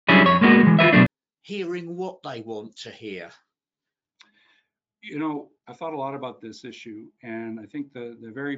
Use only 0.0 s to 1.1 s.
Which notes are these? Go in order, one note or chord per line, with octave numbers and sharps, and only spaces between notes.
F#3 G3 C#4 D4 E4 G#4
F2 C#5
G#3 A#3 B3 D4 F#4
E3 G#3
F4 G#4 B4 E5
B2 F#3 A3 D4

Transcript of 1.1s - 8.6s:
hearing what they want to hear you know, I thought a lot about this issue, and I think the the very